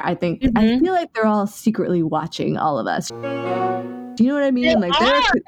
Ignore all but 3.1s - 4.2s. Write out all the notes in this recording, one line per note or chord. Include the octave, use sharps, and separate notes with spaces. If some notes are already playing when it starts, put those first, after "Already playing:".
Already playing: A#2
C#4 C#5
F#3 B3 F#4